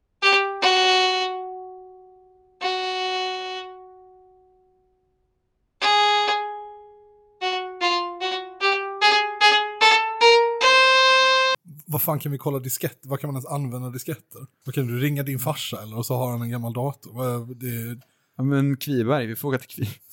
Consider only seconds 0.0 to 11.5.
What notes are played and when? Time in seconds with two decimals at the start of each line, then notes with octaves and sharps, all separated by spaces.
0.22 G4
0.62 F#4
2.62 F#4
5.81 G#4
7.41 F#4
7.81 F4
8.21 F#4
8.61 G4
9.01 G#4
9.41 G#4
9.81 A4
10.21 A#4
10.61 C5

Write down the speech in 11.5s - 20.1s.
Vad fan kan vi kolla disketter? Vad kan man ens använda disketter? Vad kan du ringa din farsa eller och så har han en gammal dator? Det, Ja, men Kviberg, vi får åka till Kviberg.